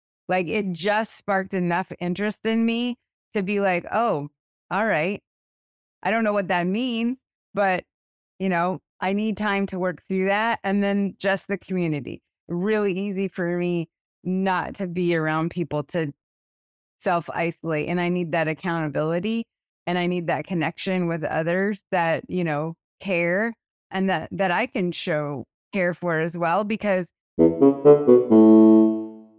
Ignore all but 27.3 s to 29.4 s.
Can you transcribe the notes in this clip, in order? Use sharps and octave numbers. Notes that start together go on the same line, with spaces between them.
E2
C#3
D3
B2
A2